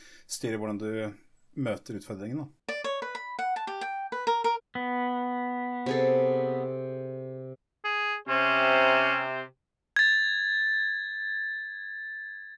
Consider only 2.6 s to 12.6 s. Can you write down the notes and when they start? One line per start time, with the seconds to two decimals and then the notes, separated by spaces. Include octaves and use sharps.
2.68 D5
2.84 C#5
3.02 B4
3.15 B5
3.39 F#5
3.56 A5
3.67 G4
3.81 G5
4.12 B4
4.27 A#4
4.44 A#4
4.75 B3
5.86 C3 G#4 A4
7.85 G#4
8.29 C3 C#4 C5
9.96 G#6 A6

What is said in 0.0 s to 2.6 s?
styrer hvordan du møter utfordringene.